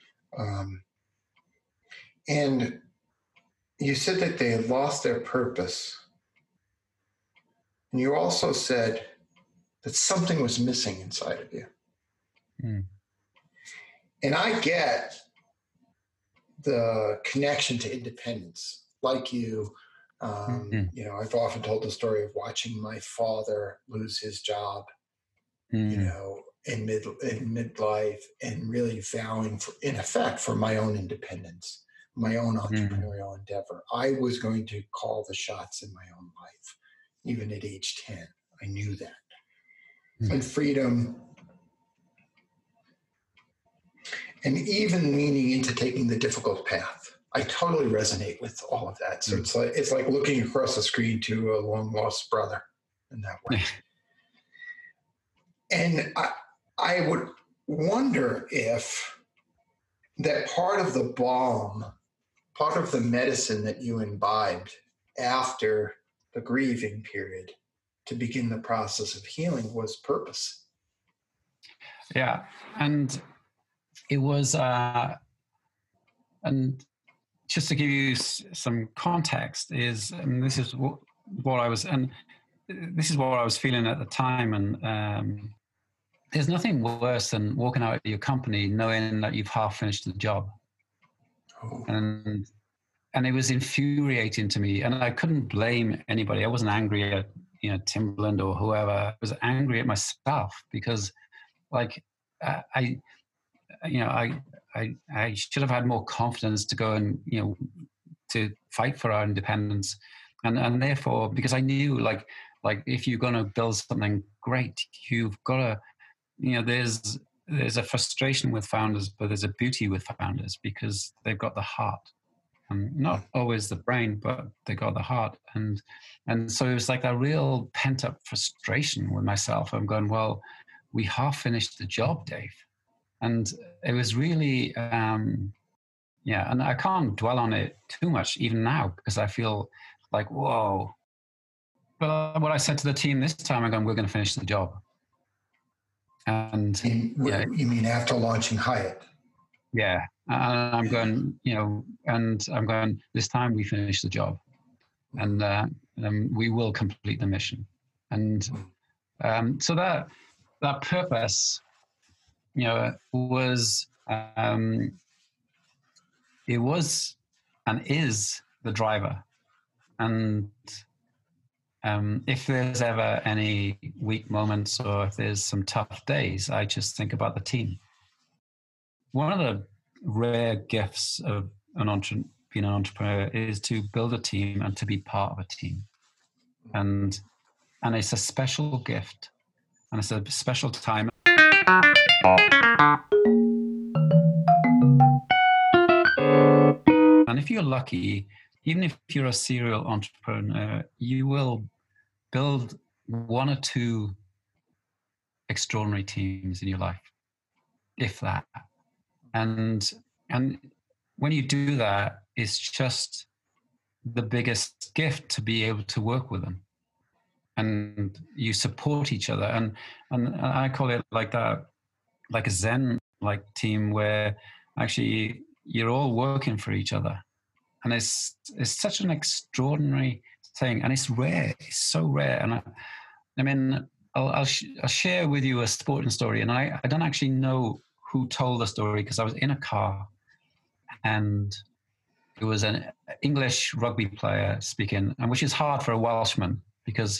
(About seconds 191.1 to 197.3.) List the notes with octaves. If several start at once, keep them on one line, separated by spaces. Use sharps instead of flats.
F4
D#4
G4
F#3
D4
D5
F5
F#2
G#4
C#4
A#3
D3
G#4
A#3
D#3
E3
F5
B3
C#3
G5
F#5
F4
F4 E5
F#6 G6
D3 B3 G#4 C5 C#5
D#4 B4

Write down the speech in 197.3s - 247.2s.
And if you're lucky, even if you're a serial entrepreneur, you will build one or two extraordinary teams in your life, if that. And and when you do that, it's just the biggest gift to be able to work with them. And you support each other. And and I call it like that, like a Zen like team where actually you're all working for each other and it's it's such an extraordinary thing, and it's rare. It's so rare, and I, I mean, I'll I'll, sh- I'll, share with you a sporting story, and I I don't actually know who told the story because I was in a car, and it was an English rugby player speaking, and which is hard for a Welshman because